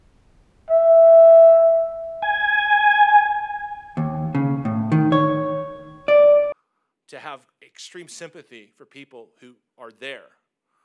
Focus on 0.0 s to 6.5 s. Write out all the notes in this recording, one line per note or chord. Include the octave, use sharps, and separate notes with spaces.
E5
G#5
D#2
C#3
A2
D#3
C#5
D5